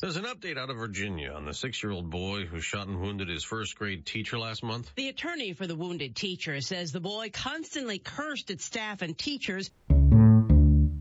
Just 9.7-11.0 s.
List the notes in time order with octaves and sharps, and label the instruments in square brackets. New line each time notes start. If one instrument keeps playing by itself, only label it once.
[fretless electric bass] C#2
A2
D2